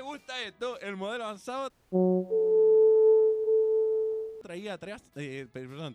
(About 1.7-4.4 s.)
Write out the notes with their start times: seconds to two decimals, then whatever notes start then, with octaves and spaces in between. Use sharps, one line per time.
1.93 F#3
2.32 A4
3.46 A4